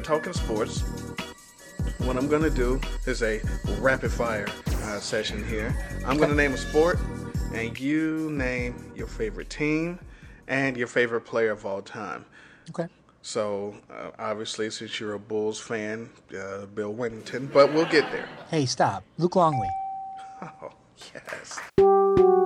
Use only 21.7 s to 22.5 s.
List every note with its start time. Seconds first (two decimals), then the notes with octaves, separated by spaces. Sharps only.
21.78 G4
22.17 F#4